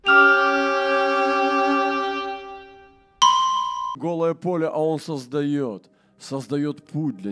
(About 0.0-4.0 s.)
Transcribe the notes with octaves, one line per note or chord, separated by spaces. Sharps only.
C#4 G4 D6 F6 F7
B5 C6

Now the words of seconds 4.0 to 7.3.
голое поле, а Он создает, создает путь для